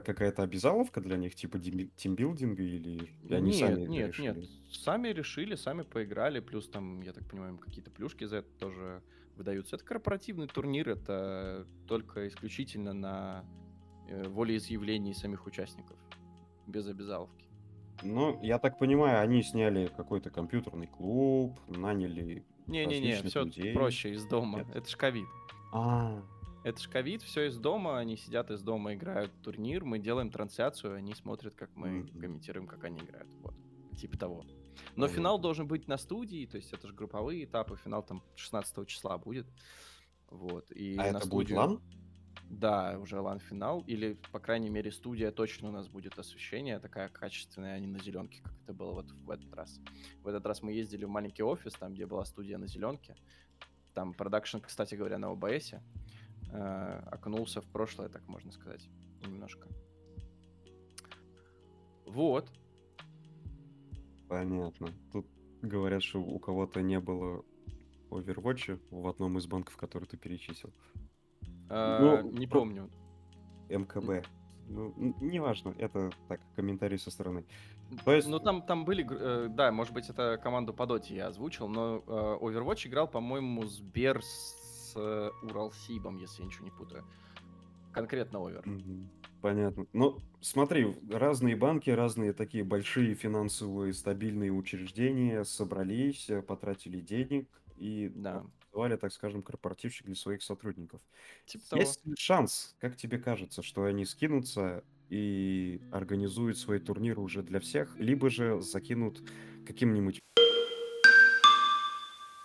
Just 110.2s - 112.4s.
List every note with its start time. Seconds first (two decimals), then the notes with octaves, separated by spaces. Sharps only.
110.37 A#4
111.04 G6
111.44 D6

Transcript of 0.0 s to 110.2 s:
какая-то обязаловка для них, типа тимбилдинга или они нет, сами нет, решили? нет. Сами решили, сами поиграли. Плюс там, я так понимаю, им какие-то плюшки за это тоже выдаются. Это корпоративный турнир, это только исключительно на э, волеизъявлении самих участников. Без обязаловки. Ну, я так понимаю, они сняли какой-то компьютерный клуб, наняли... Не-не-не, все людей. проще из дома. Нет. Это ж ковид. А, Это ж ковид, все из дома, они сидят из дома, играют в турнир, мы делаем трансляцию, они смотрят, как мы Мгм. комментируем, как они играют. Вот. Типа того. Но Понятно. финал должен быть на студии, то есть это же групповые этапы, финал там 16 числа будет. Вот. И а на это будет студию- лан? Да, уже лан-финал, или, по крайней мере, студия точно у нас будет освещение, такая качественная, а не на зеленке, как это было вот в этот раз. В этот раз мы ездили в маленький офис, там, где была студия на зеленке. Там продакшн, кстати говоря, на ОБСе. Э, окунулся в прошлое, так можно сказать, немножко. Вот. Понятно. Тут говорят, что у кого-то не было Overwatch в одном из банков, который ты перечислил. Э, Ну, не про- помню. МКБ. Ну, неважно, это так, комментарий со стороны. То есть, Ну, там, там были, э, да, может быть, это команду по доте я озвучил, но э, Overwatch играл, по-моему, Сбер с э, Уралсибом, если я ничего не путаю. Конкретно Овер. Понятно. Ну, смотри, разные банки, разные такие большие финансовые стабильные учреждения собрались, э, потратили денег и Да. организовали, так скажем, корпоративщик для своих сотрудников. Типа того. Есть ли шанс, как тебе кажется, что они скинутся и организуют свои турниры уже для всех, либо же закинут каким-нибудь